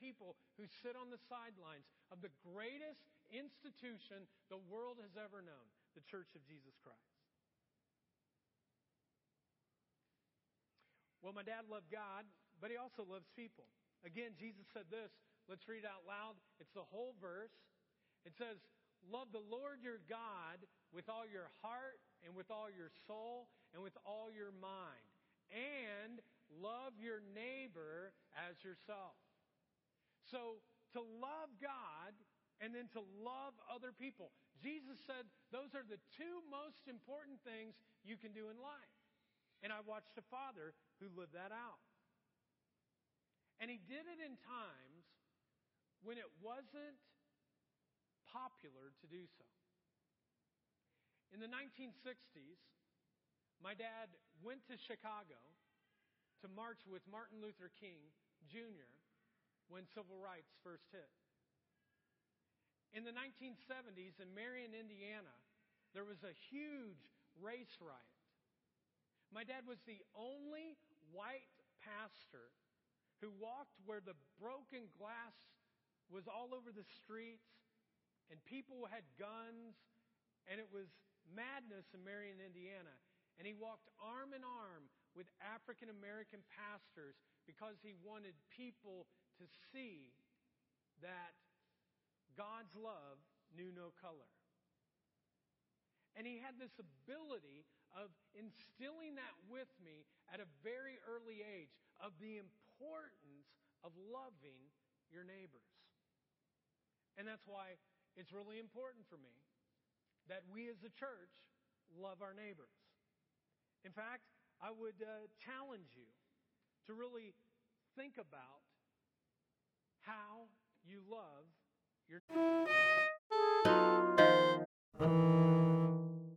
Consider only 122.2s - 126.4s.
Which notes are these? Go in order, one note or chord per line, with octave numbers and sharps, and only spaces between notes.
E4
D#5
G#4 A4
F#3 B3 D#4 F4
D#3 F3 C5 D#5 F5
D#3 E3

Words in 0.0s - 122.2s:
people who sit on the sidelines of the greatest institution the world has ever known the Church of Jesus Christ. Well, my dad loved God, but he also loves people. Again, Jesus said this. Let's read it out loud. It's the whole verse. It says, Love the Lord your God with all your heart and with all your soul and with all your mind. And love your neighbor as yourself. So, to love God and then to love other people. Jesus said those are the two most important things you can do in life. And I watched a father who lived that out. And he did it in times when it wasn't popular to do so. In the 1960s, my dad went to Chicago to march with Martin Luther King Jr. when civil rights first hit. In the 1970s in Marion, Indiana, there was a huge race riot. My dad was the only white pastor who walked where the broken glass was all over the streets and people had guns and it was madness in Marion, Indiana. And he walked arm in arm with African American pastors because he wanted people to see that God's love knew no color. And he had this ability of instilling that with me at a very early age of the importance of loving your neighbors. And that's why it's really important for me that we as a church love our neighbors. In fact, I would uh, challenge you to really think about how you love your